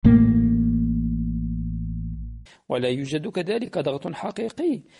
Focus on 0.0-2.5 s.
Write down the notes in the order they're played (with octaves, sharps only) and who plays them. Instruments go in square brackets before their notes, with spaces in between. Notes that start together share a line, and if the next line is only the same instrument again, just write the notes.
[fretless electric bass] A1 A2 A3 A#3